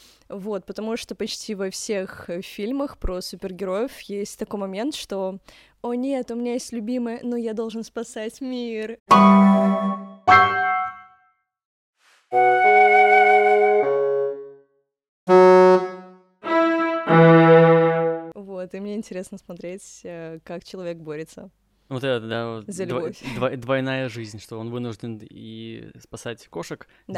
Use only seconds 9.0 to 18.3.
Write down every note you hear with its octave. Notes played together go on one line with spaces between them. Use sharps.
G3 B3 E5 C#6
F#5 C#6 E6 G6 C7
B2 F#5
G#3
C#3
F#3
E4
E3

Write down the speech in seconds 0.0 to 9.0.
Вот, потому что почти во всех фильмах про супергероев есть такой момент, что «О нет, у меня есть любимый, но я должен спасать мир».